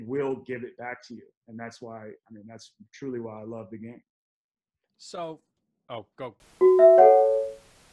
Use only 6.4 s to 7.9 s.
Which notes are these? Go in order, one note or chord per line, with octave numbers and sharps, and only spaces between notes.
F#4
E5
A4 C#5 F#5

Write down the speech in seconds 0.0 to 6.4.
will give it back to you, and that's why. I mean, that's truly why I love the game. So, oh, go